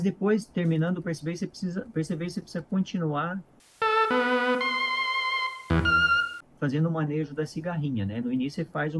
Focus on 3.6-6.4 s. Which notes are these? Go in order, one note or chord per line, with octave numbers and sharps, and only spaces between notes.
A4
B3
C6
E2
F6